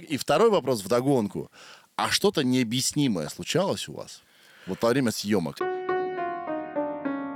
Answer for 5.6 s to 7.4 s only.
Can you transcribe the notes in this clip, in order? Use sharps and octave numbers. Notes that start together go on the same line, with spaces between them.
F#4
F#4
F4
D#4
D4
C#4